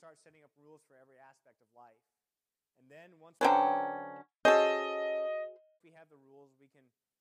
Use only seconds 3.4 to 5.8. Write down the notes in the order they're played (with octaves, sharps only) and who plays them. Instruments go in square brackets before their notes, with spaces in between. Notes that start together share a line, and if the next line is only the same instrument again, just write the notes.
[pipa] D3 F#3 C#4 [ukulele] B4 C5 G5
[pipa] C#4 A4 [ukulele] F#4 G#4 C5 [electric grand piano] D#5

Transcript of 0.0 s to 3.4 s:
start setting up rules for every aspect of life. And then once